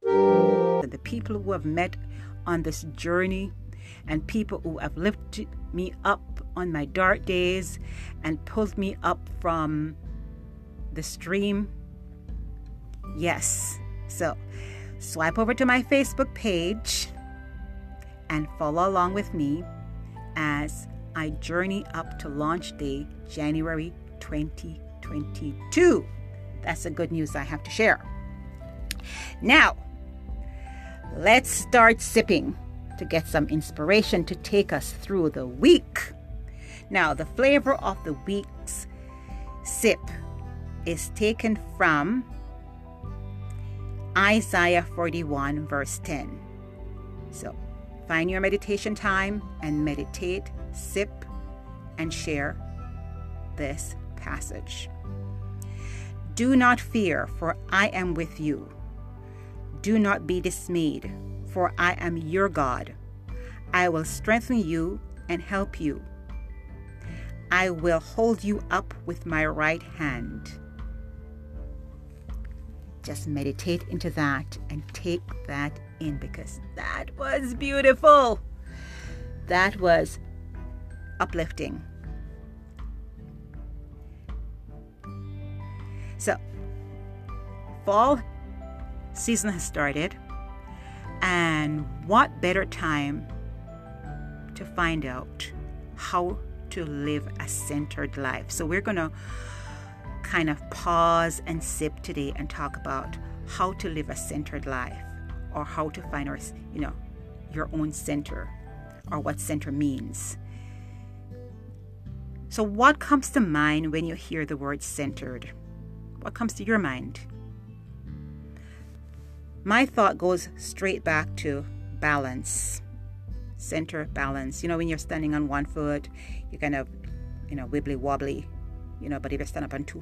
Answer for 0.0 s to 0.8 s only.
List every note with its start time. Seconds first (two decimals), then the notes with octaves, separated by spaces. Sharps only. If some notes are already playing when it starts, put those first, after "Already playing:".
0.05 G2 G4 A#4
0.27 F3
0.48 F3